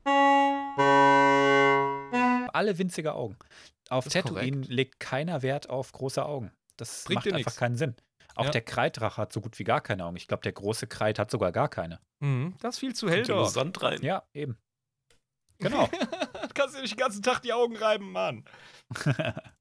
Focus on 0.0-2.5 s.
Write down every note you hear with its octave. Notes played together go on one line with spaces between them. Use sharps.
C#4
C#3
B3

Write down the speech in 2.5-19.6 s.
haben alle winzige Augen. Auf Tatooine legt keiner Wert auf große Augen. Das Bringt macht einfach nix. keinen Sinn. Auch Ja. der Kreiddrache hat so gut wie gar keine Augen. Ich glaube, der große Kreid hat sogar gar keine. Mhm, das ist viel zu hell ja dort. Sand rein. Ja, eben. Genau. Du kannst dir nicht den ganzen Tag die Augen reiben, Mann.